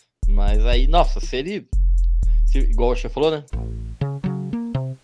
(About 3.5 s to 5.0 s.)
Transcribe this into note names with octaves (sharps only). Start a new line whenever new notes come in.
A1
C#3
C#3 F#3
A#3
C3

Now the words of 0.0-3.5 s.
Mas aí, nossa, se ele. Se, igual o falou, né?